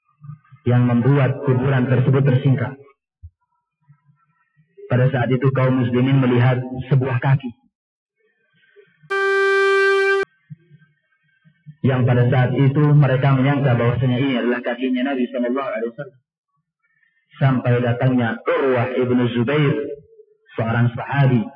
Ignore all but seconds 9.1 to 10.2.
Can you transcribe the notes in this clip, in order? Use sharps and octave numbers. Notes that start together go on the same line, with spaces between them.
G4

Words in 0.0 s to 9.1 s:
yang membuat kuburan tersebut tersingkap. Pada saat itu kaum muslimin melihat sebuah kaki.